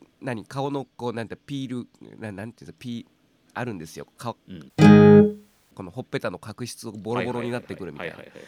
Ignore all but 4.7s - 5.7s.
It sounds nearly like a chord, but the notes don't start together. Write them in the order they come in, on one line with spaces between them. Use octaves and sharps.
D#3 G#3 G#2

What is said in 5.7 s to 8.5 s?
このほっぺたの角質がボロボロになってくるみたいな。